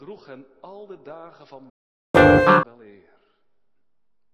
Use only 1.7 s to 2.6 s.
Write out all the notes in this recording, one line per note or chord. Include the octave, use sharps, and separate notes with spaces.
G1 D#2 D4 C5
D3 F#3 G3